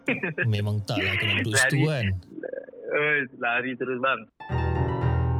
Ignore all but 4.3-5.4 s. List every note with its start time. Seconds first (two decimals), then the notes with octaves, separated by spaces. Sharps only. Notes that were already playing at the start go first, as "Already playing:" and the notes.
4.40 A5
4.49 E2 B2 G3 A#5
4.58 A5
4.75 F#1 A#5
4.88 B5
5.01 E2 B2 G3 A#5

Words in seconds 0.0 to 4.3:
memang tak lah kena duduk Lari. situ kan Eh, lari terus bang.